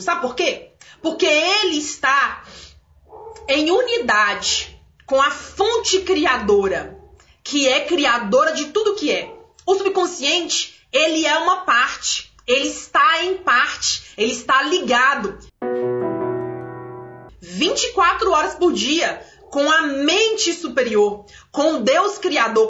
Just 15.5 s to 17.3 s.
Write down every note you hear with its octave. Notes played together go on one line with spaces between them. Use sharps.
B3 F#4
B2
G3 E4
B2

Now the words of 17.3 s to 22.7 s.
24 horas por dia com a mente superior, com o Deus criador,